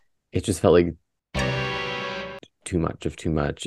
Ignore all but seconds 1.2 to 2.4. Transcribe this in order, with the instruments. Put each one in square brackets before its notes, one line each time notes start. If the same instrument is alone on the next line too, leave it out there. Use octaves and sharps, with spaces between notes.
[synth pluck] C2 D5 A#5 [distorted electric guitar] F#3 G3 [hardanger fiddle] G4 B4 [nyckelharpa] C#5